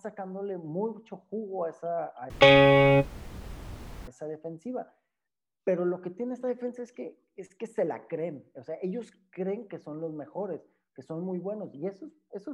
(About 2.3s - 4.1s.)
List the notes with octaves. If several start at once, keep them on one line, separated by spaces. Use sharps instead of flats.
C#3 C#4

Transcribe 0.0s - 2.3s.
sacándole mucho jugo a esa, a